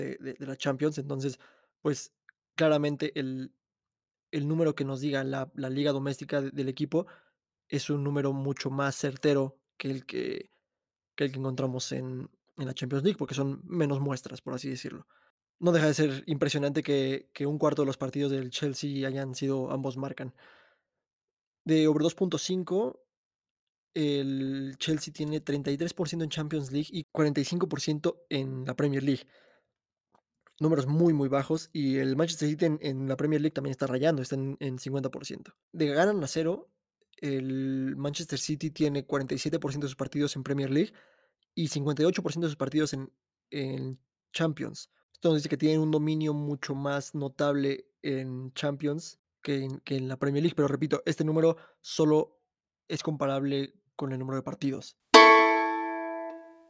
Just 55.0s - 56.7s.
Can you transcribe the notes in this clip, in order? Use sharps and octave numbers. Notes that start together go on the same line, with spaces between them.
E4 A4 C#6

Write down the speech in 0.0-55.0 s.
de, la Champions. Entonces, pues claramente el, el número que nos diga la, liga doméstica del equipo es un número mucho más certero que el que, que encontramos en, la Champions League, porque son menos muestras, por así decirlo. No deja de ser impresionante que, que un cuarto de los partidos del Chelsea hayan sido ambos marcan. De over 2.5, el Chelsea tiene 33% en Champions League y 45% en la Premier League. Números muy, muy bajos. Y el Manchester City en, la Premier League también está rayando, está en, 50%. De ganan a cero, el Manchester City tiene 47% de sus partidos en Premier League y 58% de sus partidos en, Champions. Esto nos dice que tienen un dominio mucho más notable en Champions que que en la Premier League. Pero repito, este número solo es comparable con el número de partidos.